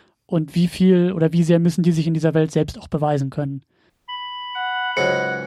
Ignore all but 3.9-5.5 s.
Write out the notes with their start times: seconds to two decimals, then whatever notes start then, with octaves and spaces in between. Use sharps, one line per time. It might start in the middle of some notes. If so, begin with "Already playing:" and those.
4.09 B5
4.55 F#5
4.97 C#2 G#2 F#3 F#5 C#7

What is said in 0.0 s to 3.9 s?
und wie viel oder wie sehr müssen die sich in dieser Welt selbst auch beweisen können.